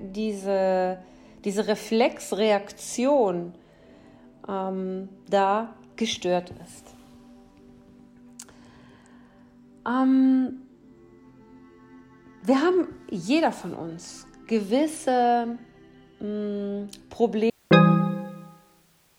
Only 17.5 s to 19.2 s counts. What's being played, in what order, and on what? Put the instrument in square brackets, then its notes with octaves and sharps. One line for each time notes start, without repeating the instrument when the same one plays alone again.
[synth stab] E3 G3 C5 G#5 D#6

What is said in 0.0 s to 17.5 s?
diese, diese Reflexreaktion ähm, da gestört ist. Ähm, wir haben, jeder von uns, gewisse mh, mm,